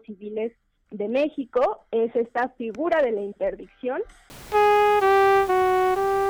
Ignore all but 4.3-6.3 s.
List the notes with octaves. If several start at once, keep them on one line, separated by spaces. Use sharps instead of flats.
G#4
G4
F#4
G4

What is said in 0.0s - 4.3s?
civiles de México es esta figura de la interdicción,